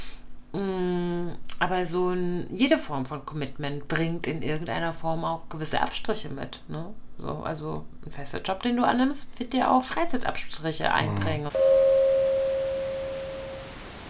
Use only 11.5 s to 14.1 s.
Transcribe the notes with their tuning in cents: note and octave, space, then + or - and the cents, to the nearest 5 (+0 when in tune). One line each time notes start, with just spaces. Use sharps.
C5 +45 D#5 +0